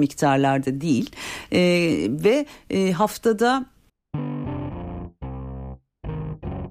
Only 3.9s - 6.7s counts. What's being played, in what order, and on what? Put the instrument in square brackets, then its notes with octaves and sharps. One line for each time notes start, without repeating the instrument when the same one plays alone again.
[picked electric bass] D3 B3
D#1 F2 C3 D4
D#1 A#1 F2
C2
G1 C2 D#3
D#1 C#2 F#2